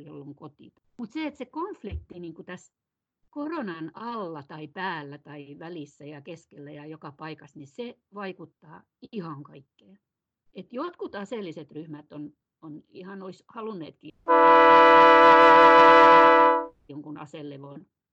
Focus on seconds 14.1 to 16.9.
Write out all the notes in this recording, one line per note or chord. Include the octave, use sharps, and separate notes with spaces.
D4 E4 B4